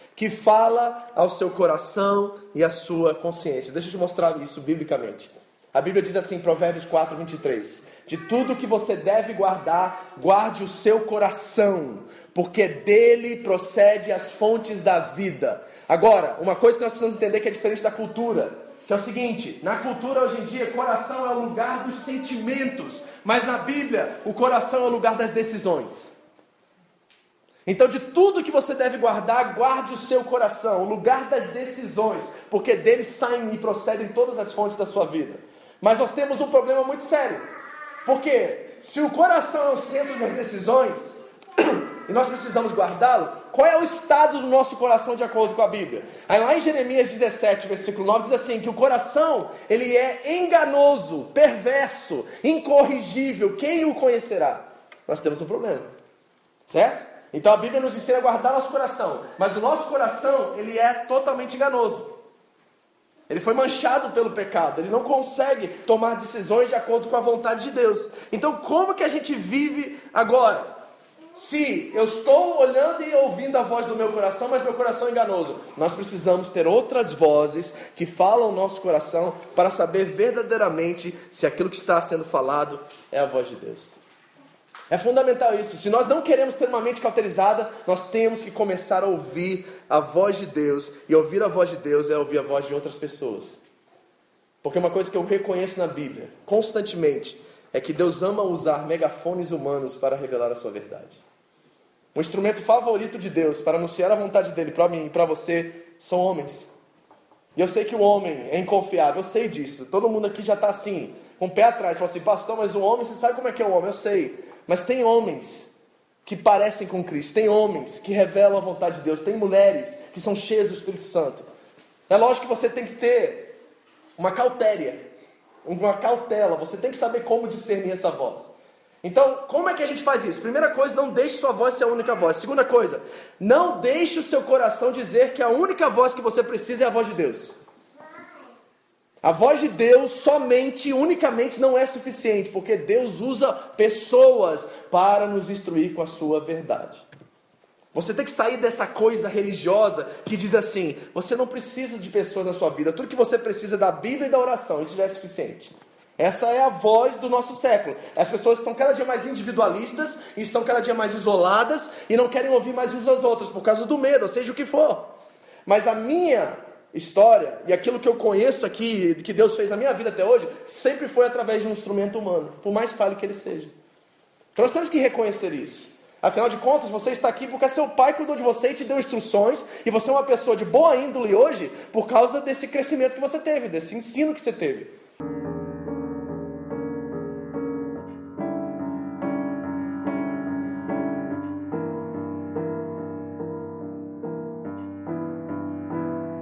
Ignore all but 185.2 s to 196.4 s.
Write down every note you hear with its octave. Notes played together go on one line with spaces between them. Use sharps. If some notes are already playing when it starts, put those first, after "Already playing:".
Already playing: E2 D3 A#3 C#4
E2
D3 A#3 C#4
E2
D3 A#3 C#4
E2
D3 A#3 C#4
F#2
D3 G3 C#4 E4
F#2
D3 G3 C#4 E4
F#2
D3 G3 C#4 E4
F#2
D3 G3 C#4 E4
G2
E3 A#3
G2
E3 A#3
G2
E3 A#3
G2
E3 A#3
G2
E3 B3 E4
G2
E3 B3 E4